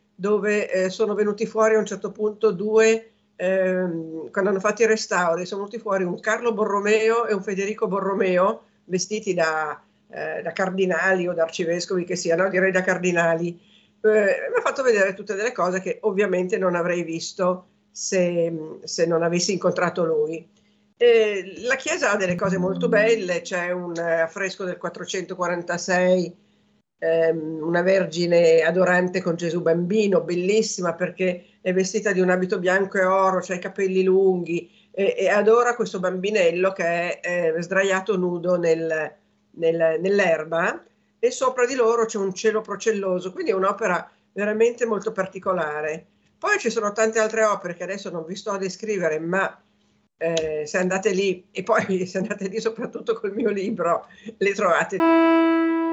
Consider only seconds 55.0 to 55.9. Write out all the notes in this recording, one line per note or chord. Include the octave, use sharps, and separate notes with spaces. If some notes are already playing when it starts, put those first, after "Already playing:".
Already playing: E4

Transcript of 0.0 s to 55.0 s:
dove eh, sono venuti fuori a un certo punto due ehm, quando hanno fatto i restauri, sono venuti fuori un Carlo Borromeo e un Federico Borromeo vestiti da, eh, da cardinali o da arcivescovi che siano, direi da cardinali. Eh, mi ha fatto vedere tutte delle cose che ovviamente non avrei visto se, se non avessi incontrato lui. Eh, la chiesa ha delle cose molto belle, c'è un affresco del 446 ehm, una vergine adorante con Gesù bambino, bellissima perché è vestita di un abito bianco e oro, ha i capelli lunghi e, e, adora questo bambinello che è eh, sdraiato nudo nel, nel, nell'erba e sopra di loro c'è un cielo procelloso, quindi è un'opera veramente molto particolare. Poi ci sono tante altre opere che adesso non vi sto a descrivere, ma eh, se andate lì e poi se andate lì soprattutto col mio libro le trovate